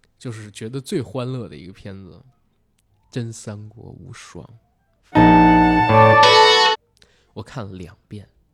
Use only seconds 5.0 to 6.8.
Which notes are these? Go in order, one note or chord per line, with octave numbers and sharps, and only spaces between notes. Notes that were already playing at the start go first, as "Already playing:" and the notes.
A#1 D#4 F#5 A5
A2 C#5 D5
F#4 A4 B4